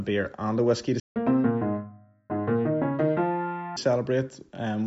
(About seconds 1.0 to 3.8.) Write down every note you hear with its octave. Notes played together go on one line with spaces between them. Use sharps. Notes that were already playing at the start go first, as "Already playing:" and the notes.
A#3
C3 C4
A#2 A#3
G#2 G#3
G#2 G#3
A#2 A#3
D#3 D#4
C#3 C#4
D#3 D#4
F3 F4